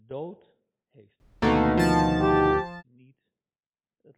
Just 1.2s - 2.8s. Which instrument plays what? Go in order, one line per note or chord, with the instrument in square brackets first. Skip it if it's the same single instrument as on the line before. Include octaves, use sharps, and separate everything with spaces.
[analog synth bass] D2 [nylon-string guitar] B2 D#3 [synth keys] A3 A#3
[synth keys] F3 A5
[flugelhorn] G4